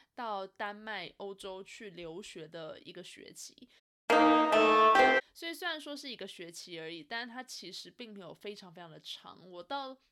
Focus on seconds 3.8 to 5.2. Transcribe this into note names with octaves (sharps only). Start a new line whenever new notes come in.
A#3 D#4
A3
C4 G4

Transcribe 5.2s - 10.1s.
所以虽然说是一个学期而已，但是它其实并没有非常非常的长。我到